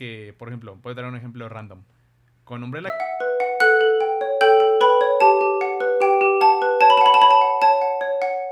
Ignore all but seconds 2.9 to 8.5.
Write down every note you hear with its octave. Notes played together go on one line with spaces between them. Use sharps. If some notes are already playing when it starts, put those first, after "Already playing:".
Already playing: E5 E6
F#5
B4
F#5
A4 F#5 F#6
A4
G5
C#5
A4 G5 G6
A4
B4 G5 B5
C#5
G4 A5
G4
F#5
B4
G4 G5
G4
F#5 A5
B4
C#5 A5
B5
A5
F#5 B5
A5
C#5 B5
A5
F#5
C#5 A5
F#5
C#5
F#5